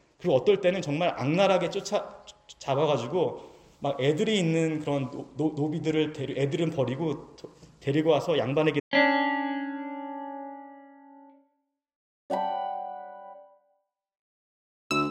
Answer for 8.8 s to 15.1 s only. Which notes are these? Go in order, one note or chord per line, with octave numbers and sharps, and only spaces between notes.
C#4 D4
D5 F#5 G5 B5
D2 E6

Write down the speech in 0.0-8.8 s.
그리고 어떨 때는 정말 악랄하게 쫓아 잡아가지고 막 애들이 있는 그런 노, 비들을 데리, 애들은 버리고 데리고 와서 양반에게